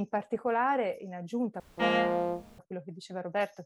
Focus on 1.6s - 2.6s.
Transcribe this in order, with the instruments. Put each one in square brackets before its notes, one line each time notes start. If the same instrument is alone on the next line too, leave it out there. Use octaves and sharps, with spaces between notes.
[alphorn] F3 [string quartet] G#3 A#3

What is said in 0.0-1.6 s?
in particolare in aggiunta